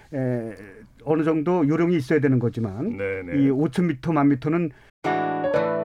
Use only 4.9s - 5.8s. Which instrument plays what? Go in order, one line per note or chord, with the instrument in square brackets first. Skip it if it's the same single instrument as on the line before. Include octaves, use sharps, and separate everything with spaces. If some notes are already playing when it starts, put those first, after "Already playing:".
[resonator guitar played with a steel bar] A2 E3 G#3 D4 F#4
[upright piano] C#5
[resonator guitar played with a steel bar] A2 E3 A3 [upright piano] B4 D5